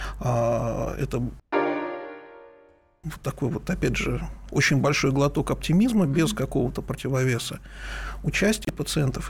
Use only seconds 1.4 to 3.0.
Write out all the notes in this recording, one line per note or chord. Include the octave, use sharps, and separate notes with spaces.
D4 D#4 F4 G4 A#4 C#5